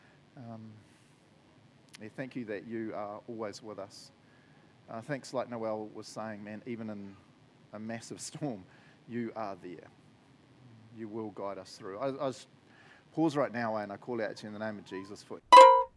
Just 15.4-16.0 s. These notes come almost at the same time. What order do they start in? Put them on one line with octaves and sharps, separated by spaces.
B5 C5 A#4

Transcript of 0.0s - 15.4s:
Um, yeah, thank you that you are always with us. Uh, thanks, like Noel was saying, man, even in a massive storm, you are there. You will guide us through. I, I was, pause right now, and I call out to you in the name of Jesus for